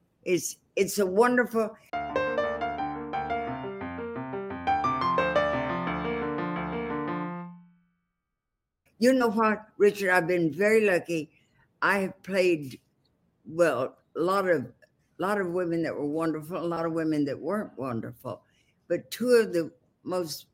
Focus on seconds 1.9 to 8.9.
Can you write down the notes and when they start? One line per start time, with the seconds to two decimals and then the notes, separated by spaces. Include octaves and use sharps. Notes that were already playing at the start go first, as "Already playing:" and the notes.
1.93 D2 F5
2.09 D3
2.16 C5
2.27 A#3
2.38 D5
2.43 D2
2.61 D2 F5
2.78 D3 G5
2.95 A#3
3.13 D2 G5
3.30 A#3 F5
3.47 C3
3.63 G3
3.81 F2
3.98 A#3
4.16 C3
4.33 G3
4.50 F2
4.67 D2 G5
4.84 C3 D6
5.01 F3 C6
5.18 D2 C5
5.35 D2 D5
5.53 C3
5.69 F3
5.87 D2
6.05 A#3
6.21 D3
6.38 F3
6.56 D2
6.72 A#3
6.90 D3
7.07 F3